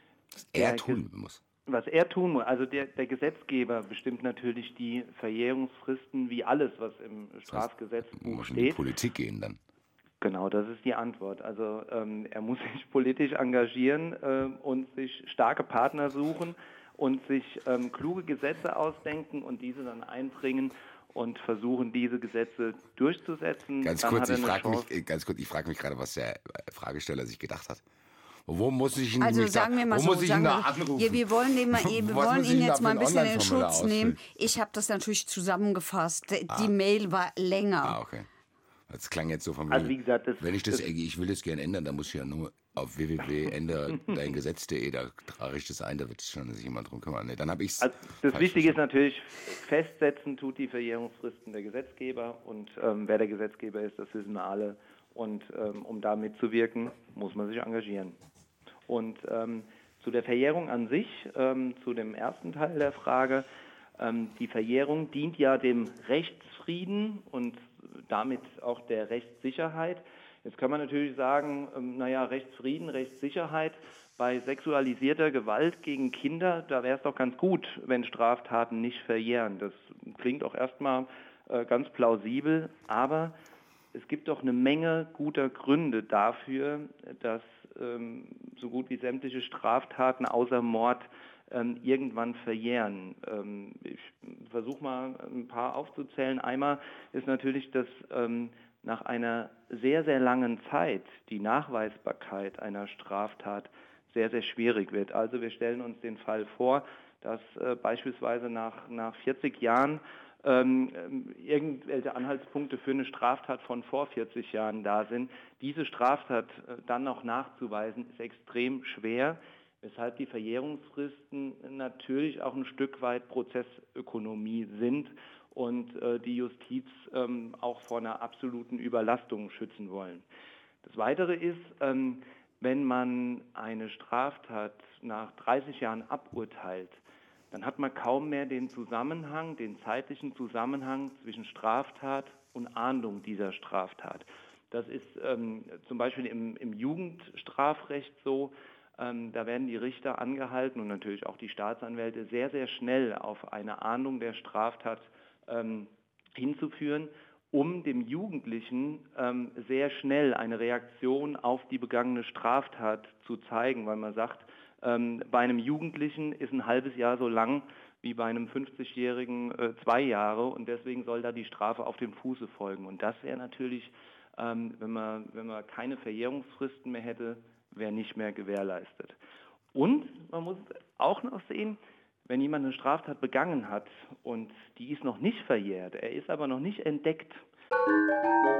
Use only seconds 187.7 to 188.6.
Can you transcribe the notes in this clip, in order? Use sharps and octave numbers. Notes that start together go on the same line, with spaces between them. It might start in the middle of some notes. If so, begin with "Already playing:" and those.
B4 C5 A5 C#6 F#6
D#4 G#4 C6 F#6 G6 A6
D5 G#5
E4 G5 A5 A#5 G6
D4 G#4 C#5 E5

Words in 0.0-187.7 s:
er tun muss was er tun muss, also der, der Gesetzgeber bestimmt natürlich die Verjährungsfristen wie alles, was im Strafgesetzbuch das heißt, steht. In die Politik gehen dann. Genau, das ist die Antwort. Also ähm, er muss sich politisch engagieren äh, und sich starke Partner suchen und sich ähm, kluge Gesetze ausdenken und diese dann einbringen und versuchen, diese Gesetze durchzusetzen. Ganz dann kurz, ich frage mich, ganz kurz, ich frage mich gerade, was der Fragesteller sich gedacht hat. Wo muss ich ihn Also sagen wir mal so, sagen wir, ja, wir wollen, den mal, wir wollen ihn jetzt mal ein bisschen in Schutz nehmen. Ich habe das natürlich zusammengefasst. Die ah. Mail war länger. Ah, okay. Das klang jetzt so von also wie gesagt, das, wenn ich das, das, ich will das gerne ändern, dann muss ich ja nur auf www.änderdeingesetz.de, da trage ich das ein, da wird schon sich jemand drum kümmern. Nee, dann habe ich's. Also das Wichtige ist natürlich, festsetzen tut die Verjährungsfristen der Gesetzgeber und ähm, wer der Gesetzgeber ist, das wissen wir alle. Und ähm, um da mitzuwirken, muss man sich engagieren. Und ähm, zu der Verjährung an sich, ähm, zu dem ersten Teil der Frage, ähm, die Verjährung dient ja dem Rechtsfrieden und damit auch der Rechtssicherheit. Jetzt kann man natürlich sagen, ähm, naja, Rechtsfrieden, Rechtssicherheit, bei sexualisierter Gewalt gegen Kinder, da wäre es doch ganz gut, wenn Straftaten nicht verjähren. Das klingt auch erstmal äh, ganz plausibel, aber es gibt doch eine Menge guter Gründe dafür, dass ähm, so gut wie sämtliche Straftaten außer Mord ähm, irgendwann verjähren. Ähm, ich versuche mal ein paar aufzuzählen. Einmal ist natürlich, dass ähm, nach einer sehr, sehr langen Zeit die Nachweisbarkeit einer Straftat sehr, sehr schwierig wird. Also wir stellen uns den Fall vor, dass äh, beispielsweise nach, nach 40 Jahren ähm, irgendwelche Anhaltspunkte für eine Straftat von vor 40 Jahren da sind. Diese Straftat äh, dann noch nachzuweisen, ist extrem schwer, weshalb die Verjährungsfristen natürlich auch ein Stück weit Prozessökonomie sind und äh, die Justiz ähm, auch vor einer absoluten Überlastung schützen wollen. Das Weitere ist, ähm, wenn man eine Straftat nach 30 Jahren aburteilt, dann hat man kaum mehr den Zusammenhang, den zeitlichen Zusammenhang zwischen Straftat und Ahndung dieser Straftat. Das ist ähm, zum Beispiel im, im Jugendstrafrecht so. Ähm, da werden die Richter angehalten und natürlich auch die Staatsanwälte sehr, sehr schnell auf eine Ahndung der Straftat ähm, hinzuführen, um dem Jugendlichen ähm, sehr schnell eine Reaktion auf die begangene Straftat zu zeigen, weil man sagt, ähm, bei einem Jugendlichen ist ein halbes Jahr so lang wie bei einem 50-Jährigen äh, zwei Jahre und deswegen soll da die Strafe auf dem Fuße folgen. Und das wäre natürlich, ähm, wenn, man, wenn man keine Verjährungsfristen mehr hätte, wäre nicht mehr gewährleistet. Und man muss auch noch sehen, wenn jemand eine Straftat begangen hat und die ist noch nicht verjährt, er ist aber noch nicht entdeckt,